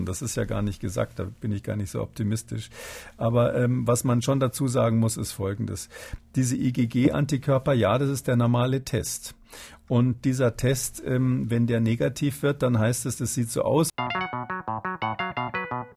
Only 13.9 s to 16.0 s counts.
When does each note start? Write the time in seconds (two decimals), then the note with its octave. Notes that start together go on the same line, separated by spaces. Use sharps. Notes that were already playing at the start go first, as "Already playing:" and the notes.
13.98 B2 F5
14.10 F5
14.15 F#3
14.21 F#5
14.33 B2
14.50 F#3
14.68 A2
14.85 F#3
15.02 A2 F#5
15.19 F#3 F5
15.37 B2 F5
15.54 F#3 B4
15.71 B2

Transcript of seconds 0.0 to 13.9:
Das ist ja gar nicht gesagt, da bin ich gar nicht so optimistisch. Aber ähm, was man schon dazu sagen muss, ist Folgendes. Diese IgG-Antikörper, ja, das ist der normale Test. Und dieser Test, ähm, wenn der negativ wird, dann heißt es, das sieht so aus,